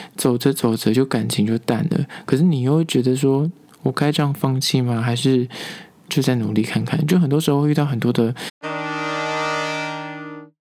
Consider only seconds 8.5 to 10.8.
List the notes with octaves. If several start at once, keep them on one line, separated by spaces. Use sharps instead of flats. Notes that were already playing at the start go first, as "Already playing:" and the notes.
D#3 D4